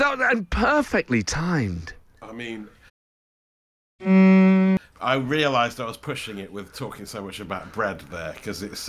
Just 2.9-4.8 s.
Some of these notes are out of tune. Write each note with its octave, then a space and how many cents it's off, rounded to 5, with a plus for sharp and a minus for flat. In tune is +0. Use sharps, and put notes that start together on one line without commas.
F#3 +40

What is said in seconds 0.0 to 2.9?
That, and perfectly timed. I mean,